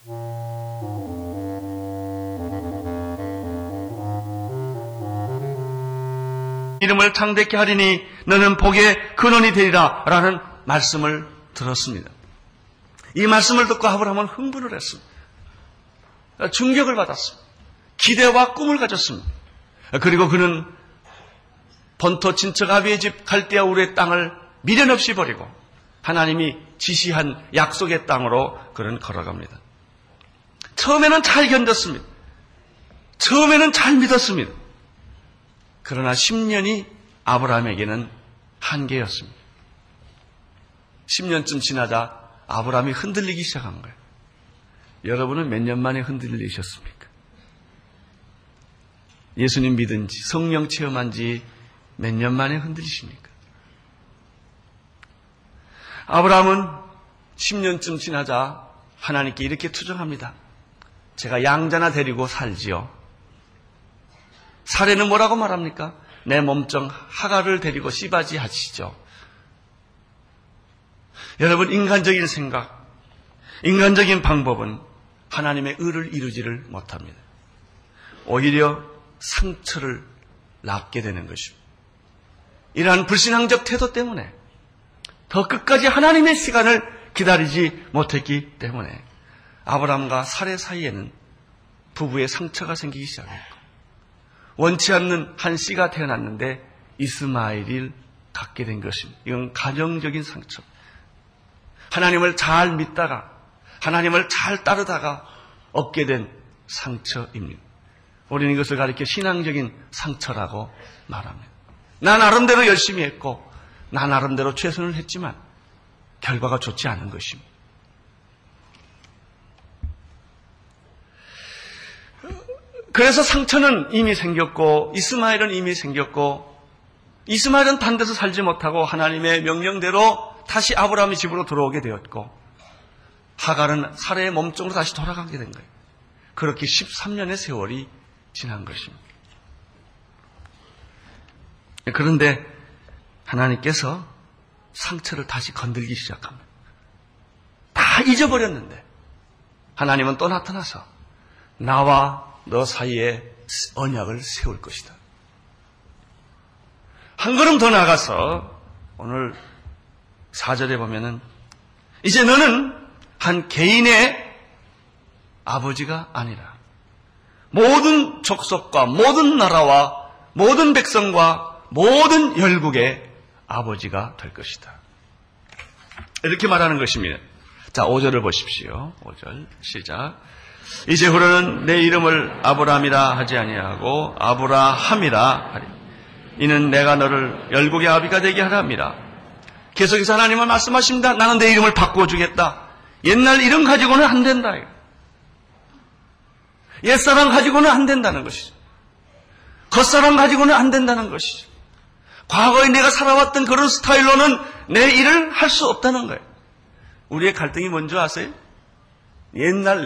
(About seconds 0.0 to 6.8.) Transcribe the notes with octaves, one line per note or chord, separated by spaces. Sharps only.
A#2
G#2
G2
F2
G2
G2
F2
G2
F2
G2
F2
G2
F2
G2
A#2
G#2
G#2
C3
A#2
G#2
C3
C#3
C3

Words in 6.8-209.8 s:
이름을 창대케 하리니 너는 복의 근원이 되리라 라는 말씀을 들었습니다. 이 말씀을 듣고 아브라함은 흥분을 했습니다. 충격을 받았습니다. 기대와 꿈을 가졌습니다. 그리고 그는 번토 친척 아비의 집 갈대아 우르의 땅을 미련 없이 버리고 하나님이 지시한 약속의 땅으로 그는 걸어갑니다. 처음에는 잘 견뎠습니다. 처음에는 잘 믿었습니다. 그러나 10년이 아브라함에게는 한계였습니다. 10년쯤 지나자 아브라함이 흔들리기 시작한 거예요. 여러분은 몇년 만에 흔들리셨습니까? 예수님 믿은 지, 성령 체험한 지몇년 만에 흔들리십니까? 아브라함은 10년쯤 지나자 하나님께 이렇게 투정합니다. 제가 양자나 데리고 살지요. 사례는 뭐라고 말합니까? 내 몸종 하가를 데리고 씨바지 하시죠. 여러분, 인간적인 생각, 인간적인 방법은 하나님의 의를 이루지를 못합니다. 오히려 상처를 낳게 되는 것입니다. 이러한 불신앙적 태도 때문에 더 끝까지 하나님의 시간을 기다리지 못했기 때문에 아브라함과 사례 사이에는 부부의 상처가 생기기 시작했고 원치 않는 한 씨가 태어났는데 이스마엘을 갖게 된 것입니다. 이건 가정적인 상처. 하나님을 잘 믿다가 하나님을 잘 따르다가 얻게 된 상처입니다. 우리는 이것을 가리켜 신앙적인 상처라고 말합니다. 나 나름대로 열심히 했고 나 나름대로 최선을 했지만 결과가 좋지 않은 것입니다. 그래서 상처는 이미 생겼고 이스마엘은 이미 생겼고 이스마엘은 단 데서 살지 못하고 하나님의 명령대로 다시 아브라함의 집으로 들어오게 되었고 하갈은 사례의 몸종으로 다시 돌아가게 된 거예요. 그렇게 13년의 세월이 지난 것입니다. 그런데 하나님께서 상처를 다시 건들기 시작합니다. 다 잊어버렸는데 하나님은 또 나타나서 나와 너 사이에 언약을 세울 것이다. 한 걸음 더 나가서 오늘 사절에 보면은 이제 너는 한 개인의 아버지가 아니라 모든 족속과 모든 나라와 모든 백성과 모든 열국의 아버지가 될 것이다. 이렇게 말하는 것입니다. 자, 5절을 보십시오. 5절 시작. 이제 후로는 내 이름을 아브라함이라 하지 아니하고 아브라함이라 하리. 이는 내가 너를 열국의 아비가 되게 하랍니다. 계속해서 하나님은 말씀하십니다. 나는 내 이름을 바꿔주겠다. 옛날 이름 가지고는 안 된다. 옛사람 가지고는 안 된다는 것이죠. 겉사람 가지고는 안 된다는 것이죠. 과거에 내가 살아왔던 그런 스타일로는 내 일을 할수 없다는 거예요. 우리의 갈등이 뭔지 아세요? 옛날